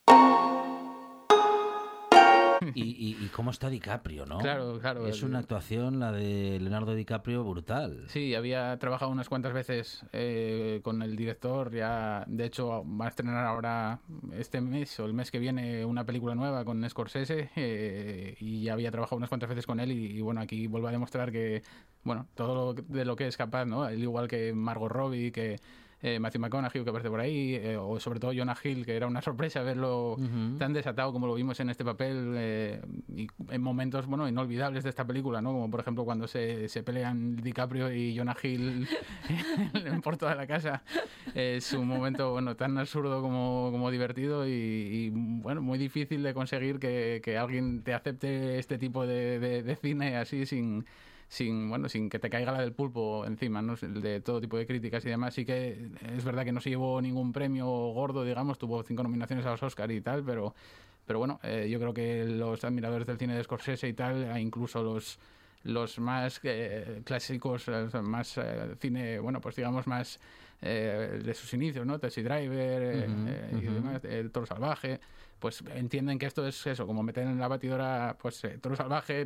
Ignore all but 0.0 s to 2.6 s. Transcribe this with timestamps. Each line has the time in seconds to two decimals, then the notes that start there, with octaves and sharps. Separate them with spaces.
0.08 F3 C4 A#5 C#6
1.30 G#4 D#6
2.12 F4 A#4 C#5 G5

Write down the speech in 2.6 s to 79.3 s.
Y, y- y cómo está DiCaprio, ¿no? Claro, claro. Es una actuación, la de Leonardo DiCaprio, brutal. Sí, había trabajado unas cuantas veces eh, con el director. Ya, de hecho, va a estrenar ahora este mes o el mes que viene una película nueva con Scorsese eh, y ya había trabajado unas cuantas veces con él y, y, bueno, aquí vuelve a demostrar que, bueno, todo lo de lo que es capaz, ¿no? Él igual que Margot Robbie, que eh, Matthew McConaughey que aparece por ahí, eh, o sobre todo Jonah Hill, que era una sorpresa verlo tan desatado como lo vimos en este papel eh, y en momentos bueno inolvidables de esta película, ¿no? Como por ejemplo cuando se, se pelean DiCaprio y Jonah Hill por toda la casa. Es un momento bueno tan absurdo como, como divertido y, y, bueno muy difícil de conseguir que, que alguien te acepte este tipo de, de- de cine así sin sin bueno sin que te caiga la del pulpo encima ¿no? de todo tipo de críticas y demás sí que es verdad que no se llevó ningún premio gordo digamos tuvo cinco nominaciones a los Oscar y tal pero pero bueno eh, yo creo que los admiradores del cine de Scorsese y tal e incluso los los más eh, clásicos, más eh, cine, bueno, pues digamos más eh, de sus inicios, ¿no? Taxi Driver eh, Ujú, eh, y ujú. demás, El Toro Salvaje, pues entienden que esto es eso, como meter en la batidora, pues eh, Toro Salvaje,